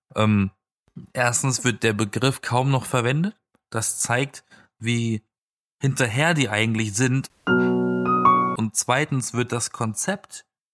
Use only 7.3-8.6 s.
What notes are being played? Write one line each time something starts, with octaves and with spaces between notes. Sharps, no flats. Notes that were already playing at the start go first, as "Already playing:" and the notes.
B2 F#3 F6
D#6
C#6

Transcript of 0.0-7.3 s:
Ähm, erstens wird der Begriff kaum noch verwendet. Das zeigt, wie hinterher die eigentlich sind.